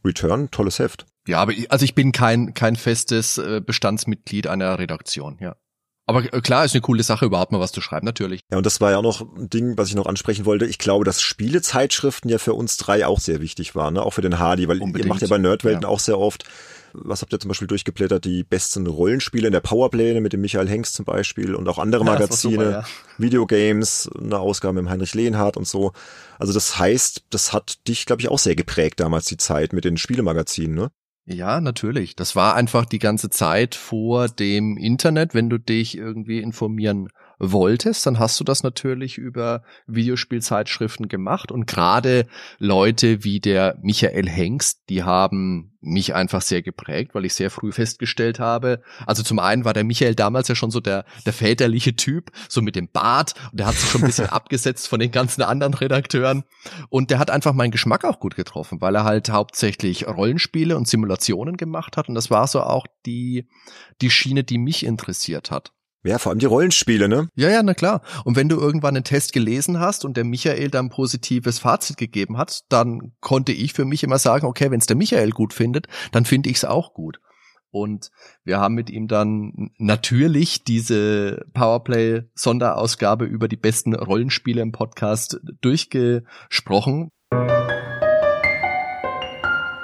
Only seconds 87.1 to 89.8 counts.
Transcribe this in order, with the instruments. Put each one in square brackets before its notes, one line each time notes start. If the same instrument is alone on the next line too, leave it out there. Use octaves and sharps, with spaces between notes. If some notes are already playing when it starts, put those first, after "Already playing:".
[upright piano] B2
D5
G#6
D#5
D5
C7
F#5
C5
F7
F6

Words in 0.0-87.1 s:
Return, tolles Heft. Ja, aber ich, also ich bin kein, kein festes äh, Bestandsmitglied einer Redaktion, ja. Aber äh, klar, ist eine coole Sache, überhaupt mal was zu schreiben, natürlich. Ja, und das war ja auch noch ein Ding, was ich noch ansprechen wollte. Ich glaube, dass Spielezeitschriften ja für uns drei auch sehr wichtig waren, ne? auch für den Hardy, weil Unbedingt. ihr macht ja bei Nerdwelten ja. auch sehr oft, was habt ihr zum Beispiel durchgeblättert, die besten Rollenspiele in der Powerpläne mit dem Michael Hengst zum Beispiel und auch andere ja, Magazine, super, ja. Videogames, eine Ausgabe mit dem Heinrich Lehnhardt und so. Also das heißt, das hat dich, glaube ich, auch sehr geprägt damals die Zeit mit den Spielemagazinen, ne? Ja, natürlich. Das war einfach die ganze Zeit vor dem Internet, wenn du dich irgendwie informieren wolltest, dann hast du das natürlich über Videospielzeitschriften gemacht. Und gerade Leute wie der Michael Hengst, die haben mich einfach sehr geprägt, weil ich sehr früh festgestellt habe, also zum einen war der Michael damals ja schon so der, der väterliche Typ, so mit dem Bart. Und der hat sich schon ein bisschen abgesetzt von den ganzen anderen Redakteuren. Und der hat einfach meinen Geschmack auch gut getroffen, weil er halt hauptsächlich Rollenspiele und Simulationen gemacht hat. Und das war so auch die, die Schiene, die mich interessiert hat. Ja, vor allem die Rollenspiele, ne? Ja, ja, na klar. Und wenn du irgendwann einen Test gelesen hast und der Michael dann positives Fazit gegeben hat, dann konnte ich für mich immer sagen, okay, wenn es der Michael gut findet, dann finde ich es auch gut. Und wir haben mit ihm dann natürlich diese Powerplay-Sonderausgabe über die besten Rollenspiele im Podcast durchgesprochen,